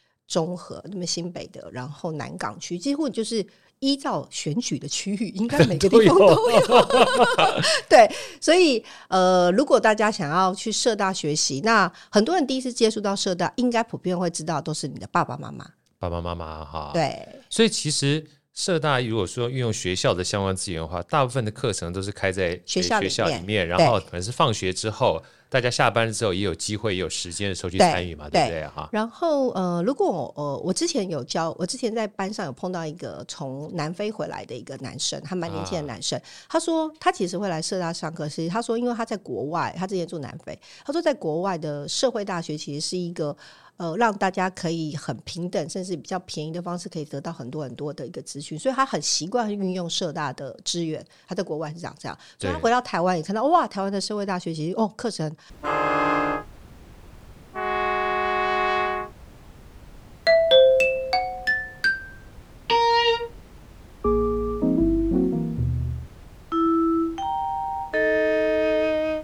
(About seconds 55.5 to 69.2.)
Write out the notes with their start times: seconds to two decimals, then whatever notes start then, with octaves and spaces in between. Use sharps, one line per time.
55.64 D3 D#3 D4 F4 G#4 C5
57.56 G#3 F#4
60.27 E5
60.51 C5
60.80 E7
61.13 F#5
61.47 A6
61.84 G6
62.71 A#4
64.04 A1 A#3 G#4 D6
64.61 F3 G#3 A#3 C4 D#4
64.78 G1 E4
65.11 F#3 A#3 C4 F#4
65.32 E3 A#3
65.58 D#2 B2
66.52 E4
67.18 G5 A#5
67.94 D#4 A4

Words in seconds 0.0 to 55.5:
中和那么新北的，然后南港区，几乎就是。依照选举的区域，应该每个地方都有。对，所以呃，如果大家想要去社大学习，那很多人第一次接触到社大，应该普遍会知道都是你的爸爸妈妈。爸爸妈妈哈，对。所以其实社大如果说运用学校的相关资源的话，大部分的课程都是开在学校里面，然后可能是放学之后。大家下班之后也有机会，也有时间的时候去参与嘛，对，对不对哈？然后呃，如果呃，我之前有教，我之前在班上有碰到一个从南非回来的一个男生，还蛮年轻的男生。啊、他说他其实会来社大上课，是他说因为他在国外，他之前住南非，他说在国外的社会大学其实是一个。呃，让大家可以很平等，甚至比较便宜的方式，可以得到很多很多的一个资讯，所以他很习惯运用社大的资源。他在国外是长这样，所以他回到台湾也看到，哇，台湾的社会大学其实哦，课程